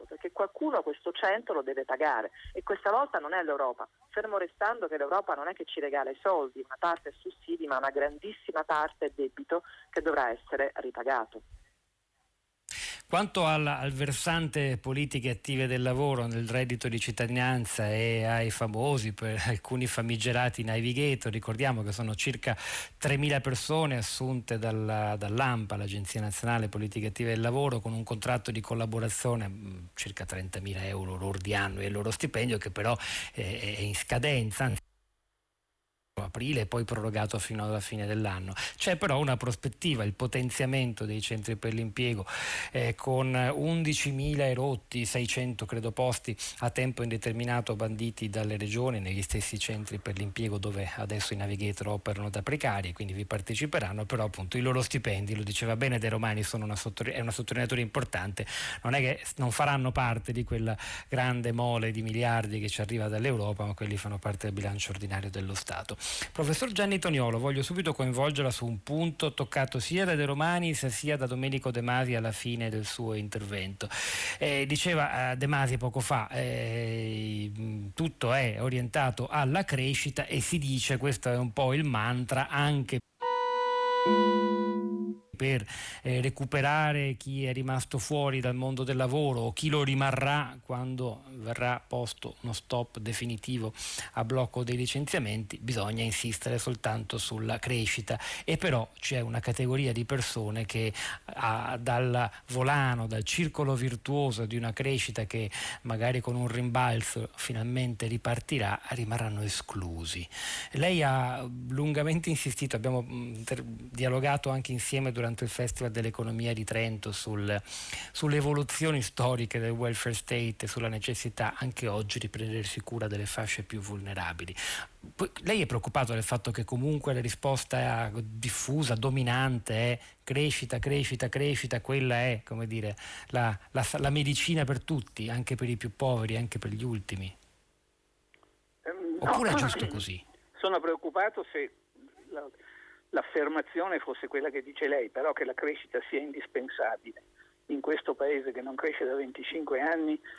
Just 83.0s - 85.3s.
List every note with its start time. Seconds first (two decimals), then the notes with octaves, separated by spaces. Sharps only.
83.22 B4 A#5
84.06 G#3 A3 F4